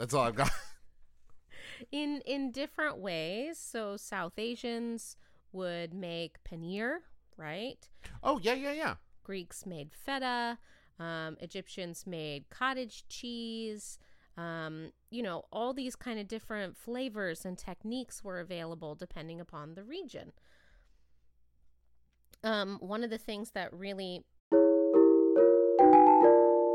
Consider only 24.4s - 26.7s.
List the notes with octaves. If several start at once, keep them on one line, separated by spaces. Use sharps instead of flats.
E4 G#4 C#5
E4 G4 A#4
F4 A#4 C#5
D#4 F#4 B4 G5
G#5
A5
F4 A#4 D5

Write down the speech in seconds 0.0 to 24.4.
That's all I've got. In in different ways. So South Asians would make paneer, right? oh yeah, yeah, yeah. Greeks made feta. Um, Egyptians made cottage cheese. Um, you know, all these kind of different flavors and techniques were available depending upon the region. Um, one of the things that really